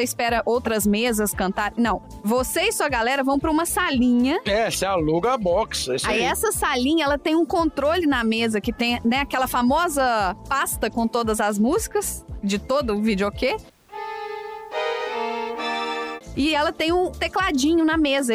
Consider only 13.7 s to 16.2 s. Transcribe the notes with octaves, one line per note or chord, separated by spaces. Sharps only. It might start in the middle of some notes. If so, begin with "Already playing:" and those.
G#4 A4
G#4 A#4 B4 D#5 F#5 G5
A#3 A4
A#3 D#4 G4 D6 E6 A6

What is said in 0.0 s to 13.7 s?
espera outras mesas cantar. Não. Você e sua galera vão pra uma salinha. É, você aluga a box. é Aí aí. essa salinha, ela tem um controle na mesa que tem, né, aquela famosa pasta com todas as músicas de todo o videokê.